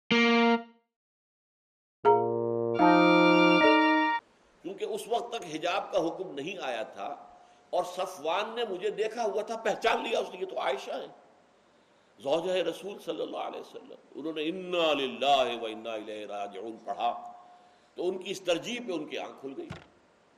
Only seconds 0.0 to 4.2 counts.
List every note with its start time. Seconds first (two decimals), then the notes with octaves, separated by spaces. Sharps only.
0.12 A#3
2.05 A#2 G#4 F5 A#5
2.79 F3 D#4 F5 A5 D6 F6
3.61 D#4 A4 D5 D#5 A#5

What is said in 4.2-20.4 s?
کیونکہ اس وقت تک حجاب کا حکم نہیں آیا تھا اور صفوان نے مجھے دیکھا ہوا تھا، پہچان لیا اس نے، یہ تو عائشہ ہے۔ زوجہ رسول صلی اللہ علیہ وسلم۔ انہوں نے انا للہ و انا الیہ راجعون پڑھا۔ تو ان کی اس ترجیح پہ ان کی آنکھ کھل گئی۔